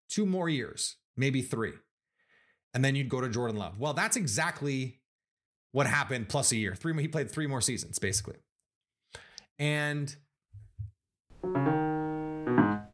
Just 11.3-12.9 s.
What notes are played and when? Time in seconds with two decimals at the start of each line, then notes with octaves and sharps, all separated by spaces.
11.43 F#3
11.55 C#3
11.66 D#3
12.47 B2
12.58 G#2